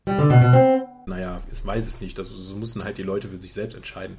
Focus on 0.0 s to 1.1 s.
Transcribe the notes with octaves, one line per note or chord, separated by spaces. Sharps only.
G3
D3
B2
B2
C4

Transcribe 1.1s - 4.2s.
Naja, ich weiß es nicht. Das, so müssen halt die Leute für sich selbst entscheiden.